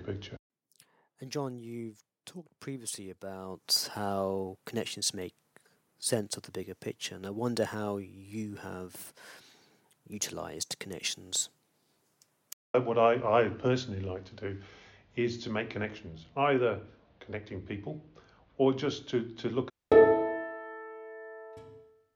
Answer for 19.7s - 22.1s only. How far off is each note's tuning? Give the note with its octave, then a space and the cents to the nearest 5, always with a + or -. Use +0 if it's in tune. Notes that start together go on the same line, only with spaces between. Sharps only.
E4 +0 A4 +0